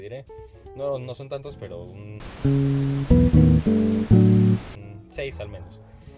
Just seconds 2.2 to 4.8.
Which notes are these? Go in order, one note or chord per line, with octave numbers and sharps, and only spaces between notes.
C#3
B1 E2 B3
D#2 A2 D#3 B3
G2 A3
A2 F#3 D4